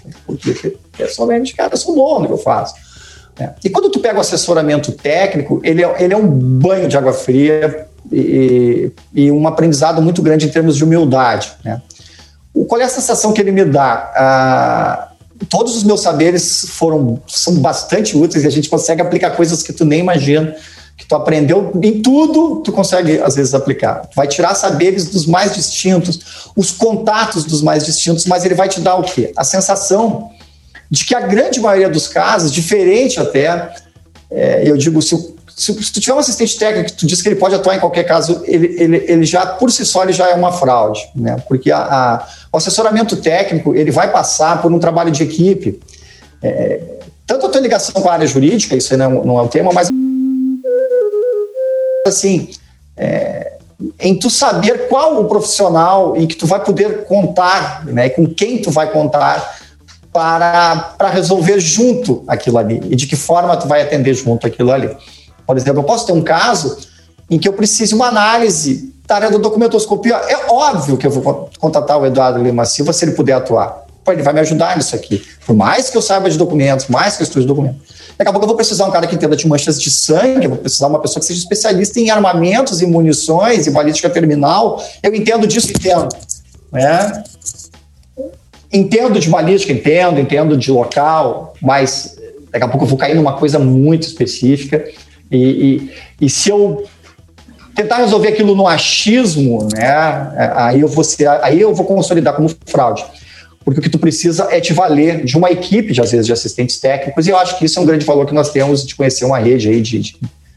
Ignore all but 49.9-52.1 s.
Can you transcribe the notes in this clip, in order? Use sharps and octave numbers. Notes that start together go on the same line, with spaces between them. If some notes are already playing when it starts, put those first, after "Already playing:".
Already playing: C4
C5
B4
C5
B4
G#4
G#4
B4
G#4
C5